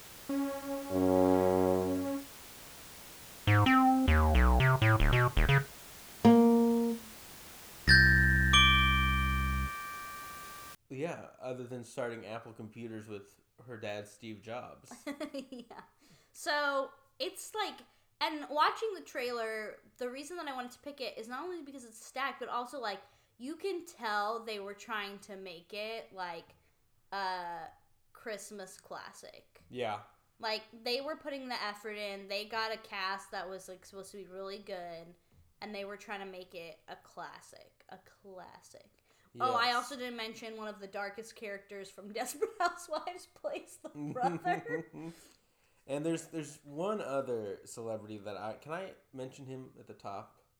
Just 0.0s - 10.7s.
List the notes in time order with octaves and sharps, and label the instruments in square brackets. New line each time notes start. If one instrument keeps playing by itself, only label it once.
[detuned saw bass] C#4
[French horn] F#2
[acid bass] G#2
C4
D#2
B1
C3
A2
D1
B2
D#1
C#3
[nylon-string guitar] A#3
[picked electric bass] C2 [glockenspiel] G6 A6 A#6
[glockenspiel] D6 D7 G7